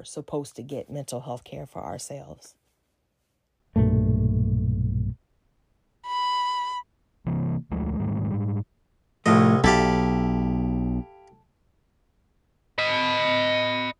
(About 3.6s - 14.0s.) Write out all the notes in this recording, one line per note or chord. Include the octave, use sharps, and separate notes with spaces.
B1 G2 A#2 A3
B5
C3 E3 A#3
D2 F3 G#3 A3
G#2 D#3 G3 A3
G#2 G3
C2 A2 F3 A3 D#5
B1 E4 G4 A4 F5
D#5 B5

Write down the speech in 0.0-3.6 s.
supposed to get mental health care for ourselves.